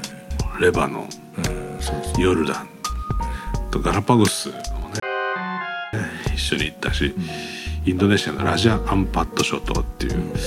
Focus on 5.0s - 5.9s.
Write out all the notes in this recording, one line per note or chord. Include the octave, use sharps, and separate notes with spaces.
G4 C5 D#5 F#5
F#3 A5 C6
F5 G#5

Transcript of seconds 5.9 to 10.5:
一緒に行ったし、インドネシアのラジャ・アンパット諸島っていう